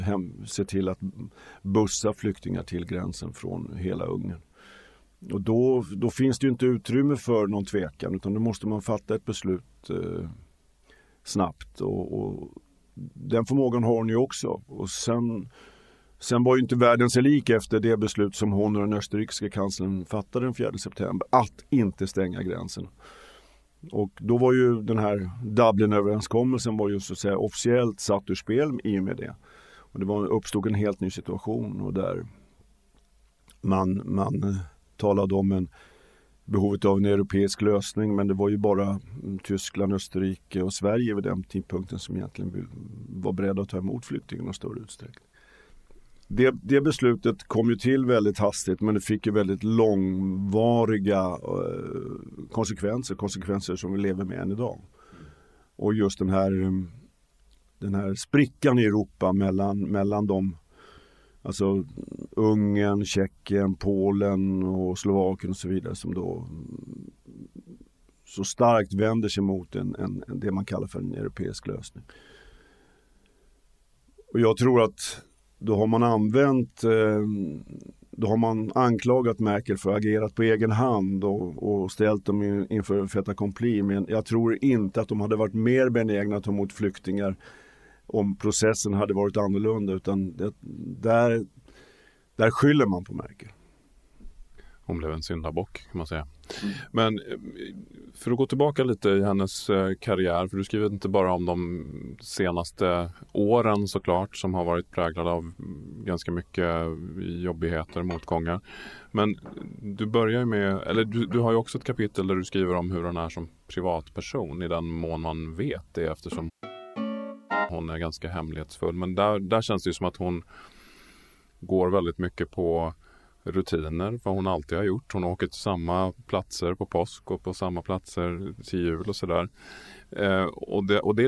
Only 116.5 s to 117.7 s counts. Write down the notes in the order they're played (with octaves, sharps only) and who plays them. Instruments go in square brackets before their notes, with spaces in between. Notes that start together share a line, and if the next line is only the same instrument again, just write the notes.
[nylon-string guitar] F#4 E5
A3 C#4 D5
[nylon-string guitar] G3 C4 D#4 [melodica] G#3 F5 A#5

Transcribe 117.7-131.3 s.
hon är ganska hemlighetsfull. Men där, där känns det ju som att hon går väldigt mycket på rutiner, vad hon alltid har gjort. Hon åker till samma platser på påsk och på samma platser till jul och sådär. Eh, och, det, och det